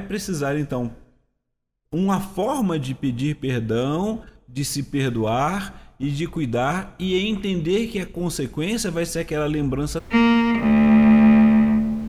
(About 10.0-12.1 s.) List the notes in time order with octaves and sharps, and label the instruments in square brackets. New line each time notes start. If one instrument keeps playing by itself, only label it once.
[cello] A#3
D2